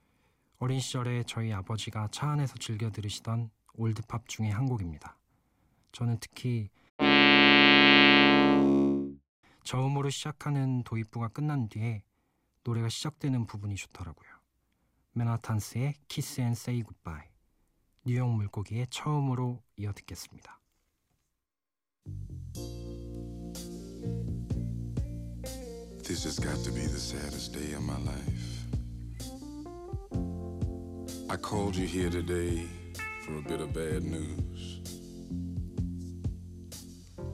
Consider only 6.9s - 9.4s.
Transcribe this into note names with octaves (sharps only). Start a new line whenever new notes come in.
C#2 D3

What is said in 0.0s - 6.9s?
어린 시절에 저희 아버지가 차 안에서 즐겨 들으시던 올드팝 중에 한 곡입니다. 저는 특히